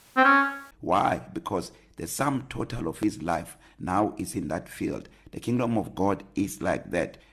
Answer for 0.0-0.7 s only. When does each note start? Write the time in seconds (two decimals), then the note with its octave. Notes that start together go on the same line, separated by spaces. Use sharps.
0.17 C4
0.24 C#4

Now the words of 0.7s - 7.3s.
Why? Because the sum total of his life now is in that field. The kingdom of god is like that.